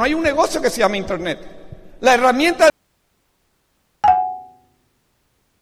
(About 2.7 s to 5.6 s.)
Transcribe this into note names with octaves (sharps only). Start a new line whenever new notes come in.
F#5 G#5